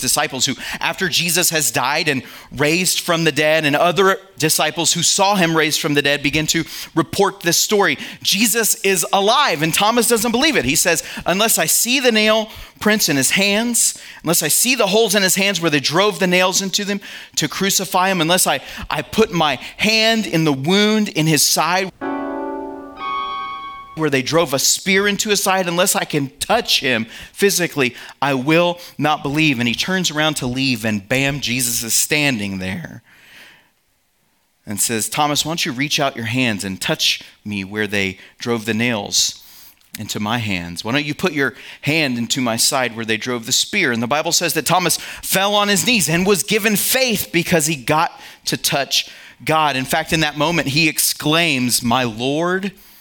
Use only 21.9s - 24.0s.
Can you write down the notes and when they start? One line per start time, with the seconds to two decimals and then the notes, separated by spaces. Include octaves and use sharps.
22.01 B3 C#4 D4 E4 F#4 G4
22.97 G5 C#6 D#6